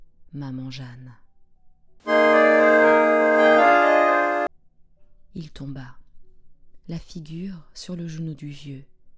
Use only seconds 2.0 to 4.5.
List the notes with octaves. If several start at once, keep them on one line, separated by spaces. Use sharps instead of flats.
A#3 D#4 G#4 C6
D5
C5
A#4
C5
G5
D4 F4 G#4 F5
D#5
C5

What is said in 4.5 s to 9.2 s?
Il tomba, la figure sur le genou du vieux,